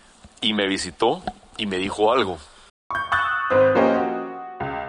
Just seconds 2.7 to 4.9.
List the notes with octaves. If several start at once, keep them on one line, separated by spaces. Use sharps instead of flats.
C#6 G6
C#6 D#6 E6 F#6 G6 A6
G#1 C4 B4 C5 D#6
F3 A#3 C#4 G4 C5 D#5
F#4
C#2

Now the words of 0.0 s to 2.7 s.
Y me visitó y me dijo algo